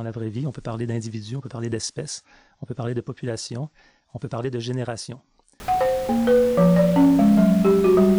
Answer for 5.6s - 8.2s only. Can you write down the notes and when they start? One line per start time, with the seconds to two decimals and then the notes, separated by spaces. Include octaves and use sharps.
5.68 F#5
5.81 C5
6.09 A#3
6.27 B4
6.57 F3
6.76 D5
6.96 C#4
7.19 G#3
7.37 F#3
7.65 G4
7.84 F#4
7.97 G3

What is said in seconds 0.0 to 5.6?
la vraie vie. On peut parler d'individus, on peut parler d'espèces, on peut parler de populations, on peut parler de générations.